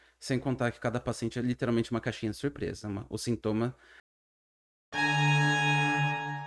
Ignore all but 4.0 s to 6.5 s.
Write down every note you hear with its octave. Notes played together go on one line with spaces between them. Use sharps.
D3 G#5 A#5